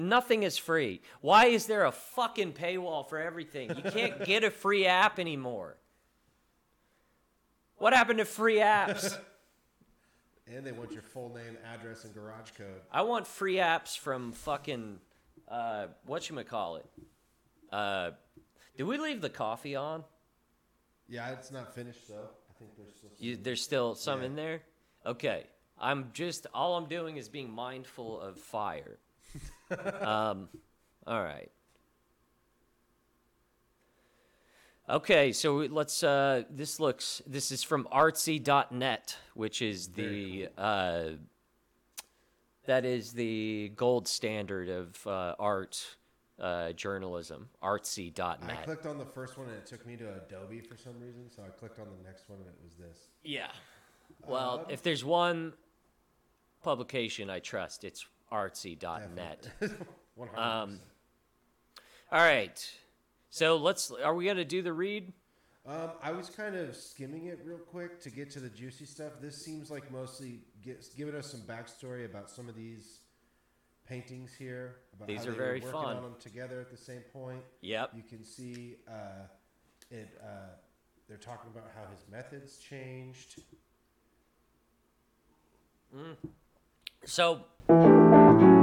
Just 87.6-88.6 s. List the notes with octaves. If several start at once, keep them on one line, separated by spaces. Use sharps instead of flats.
E3
A3 D4 G4
E3
A3 D4 G4
A2
F#3 C#4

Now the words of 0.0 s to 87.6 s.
me? Nothing is free. Why is there a fucking paywall for everything? You can't get a free app anymore. What happened to free apps? And they want your full name, address, and garage code. I want free apps from fucking uh what you call it? Uh did we leave the coffee on? Yeah, it's not finished though. I think there's still. Some, You, there's still some Yeah. in there? Okay. I'm just all I'm doing is being mindful of fire. um all right. Okay, so let's uh this looks this is from artsy.net, which is the Very uh that is the gold standard of uh, art uh, journalism, artsy.net. I clicked on the first one and it took me to Adobe for some reason, so I clicked on the next one and it was this. Yeah. Well, Um, if there's one publication I trust, it's artsy.net. One hundred Um. All right. So let's. Are we gonna do the read? Um, I was kind of skimming it real quick to get to the juicy stuff. This seems like mostly gets, giving us some backstory about some of these paintings here. About These how are they very were working fun. on them together at the same point. Yep. You can see uh, it. Uh, they're talking about how his methods changed. So